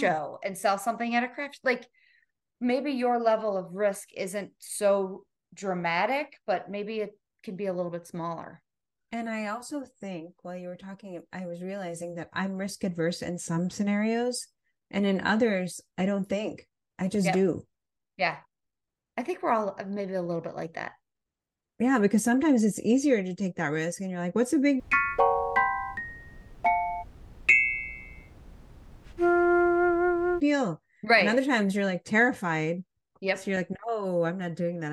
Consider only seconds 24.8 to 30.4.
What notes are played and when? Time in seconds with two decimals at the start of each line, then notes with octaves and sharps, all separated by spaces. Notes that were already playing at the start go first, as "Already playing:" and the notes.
24.91 C#6 F6 A6 B6 C#7 D#7
25.18 A#4 C#5 F#5 G5 A#5 C#6
25.56 G5 B5 C6 G6 B6
25.97 A#6
26.64 F5 A5 C#7
27.49 C7 C#7 D#7 E7
29.19 F4